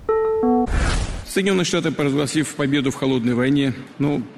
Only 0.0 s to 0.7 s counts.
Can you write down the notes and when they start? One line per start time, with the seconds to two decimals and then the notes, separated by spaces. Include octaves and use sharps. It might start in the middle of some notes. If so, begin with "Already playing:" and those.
0.09 A4
0.25 A4
0.43 B3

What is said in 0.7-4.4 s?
Соединенные Штаты, провозгласив победу в холодной войне, ну,